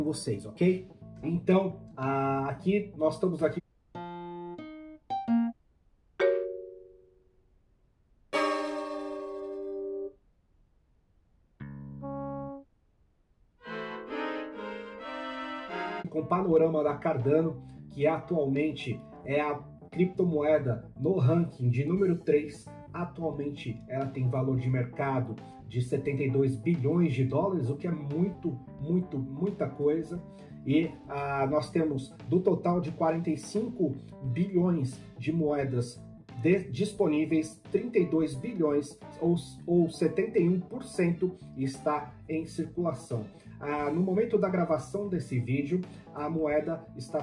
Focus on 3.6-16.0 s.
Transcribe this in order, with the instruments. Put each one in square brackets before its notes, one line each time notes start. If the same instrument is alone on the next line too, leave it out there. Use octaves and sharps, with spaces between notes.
[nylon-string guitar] F3
D#4
G5
A#3
[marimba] F#4 G4 A#4 C#5
[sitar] D4 G4 C#5
[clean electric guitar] C#2
[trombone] C#4
[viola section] E3 A3 F#4 A4 B4 C5
C4 D4 D#4 G#4 A4
G#3 A#4 C5
C4 D#4 D5 E5
F3 F#3 G#3 D#4 G#4 F5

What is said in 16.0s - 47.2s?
com o panorama da Cardano, que atualmente é a criptomoeda no ranking de número 3 Atualmente ela tem valor de mercado de 72 bilhões de dólares, o que é muito, muito, muita coisa. E ah, nós temos do total de 45 bilhões de moedas de, disponíveis, 32 bilhões ou, ou 71% está em circulação. Ah, no momento da gravação desse vídeo, a moeda está